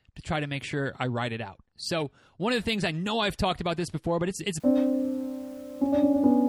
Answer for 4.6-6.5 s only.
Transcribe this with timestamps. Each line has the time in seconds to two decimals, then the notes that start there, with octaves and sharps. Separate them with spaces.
4.64 C4 D4
5.81 C#4
5.92 D4
6.02 C#4
6.14 D4
6.23 B3 C#4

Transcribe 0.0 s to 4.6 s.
to try to make sure I ride it out. So one of the things I know I've talked about this before, but it's it's